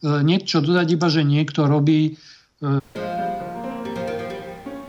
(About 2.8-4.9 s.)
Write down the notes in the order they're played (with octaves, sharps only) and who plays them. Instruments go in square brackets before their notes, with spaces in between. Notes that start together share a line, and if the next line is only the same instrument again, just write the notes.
[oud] F3 [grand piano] G#3
[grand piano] G3
F3
A#3
C4
A#3
[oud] G3
F3
D#3
F3
G3
[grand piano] C#4